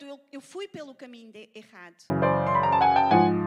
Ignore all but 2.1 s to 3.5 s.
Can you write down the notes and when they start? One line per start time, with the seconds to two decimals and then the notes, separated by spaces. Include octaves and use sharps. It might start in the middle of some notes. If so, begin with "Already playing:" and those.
Already playing: F#2 C#3 E3
2.22 C5 D5
2.47 C6
2.55 B5
2.63 A#5
2.72 A5
2.81 F#5 G#5
2.96 G5 A5
3.11 G#2 F3 F#5 G#5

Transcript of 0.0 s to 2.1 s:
Eu, eu fui pelo caminho de errado.